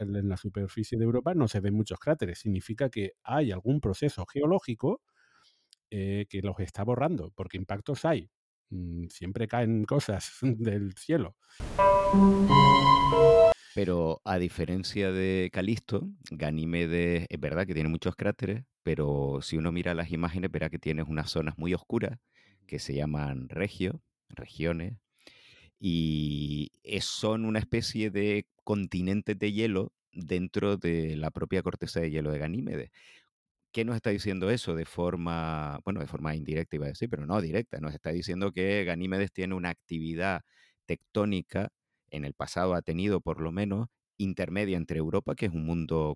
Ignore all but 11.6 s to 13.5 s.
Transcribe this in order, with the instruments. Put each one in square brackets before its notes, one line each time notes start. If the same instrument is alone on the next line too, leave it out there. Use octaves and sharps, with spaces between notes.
[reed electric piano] D5 B5
G3
[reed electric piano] C#3 [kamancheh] B5 C6
[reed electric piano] A#4 [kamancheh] E5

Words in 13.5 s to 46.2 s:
Pero a diferencia de Calisto, Ganímedes es verdad que tiene muchos cráteres, pero si uno mira las imágenes verá que tiene unas zonas muy oscuras que se llaman regio, regiones, y son una especie de continentes de hielo dentro de la propia corteza de hielo de Ganímedes. ¿Qué nos está diciendo eso de forma, bueno, de forma indirecta iba a decir, pero no directa? Nos está diciendo que Ganímedes tiene una actividad tectónica, en el pasado ha tenido por lo menos, intermedia entre Europa, que es un mundo